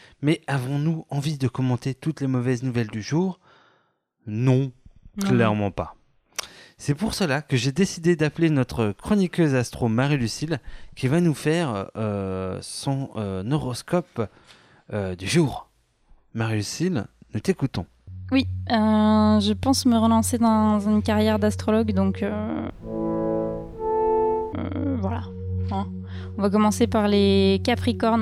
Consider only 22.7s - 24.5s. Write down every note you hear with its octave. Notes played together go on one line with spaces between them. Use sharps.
A2 E3
B1 B3 F4 A4